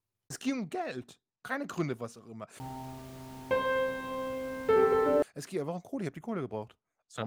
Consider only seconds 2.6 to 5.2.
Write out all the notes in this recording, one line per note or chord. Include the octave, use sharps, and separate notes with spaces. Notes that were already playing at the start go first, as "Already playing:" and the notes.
Already playing: C3
C5
A4
G4
A4
A4
D4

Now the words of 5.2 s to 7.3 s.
Es ging einfach um Kohle. Ich habe die Kohle gebraucht. Es war Ja.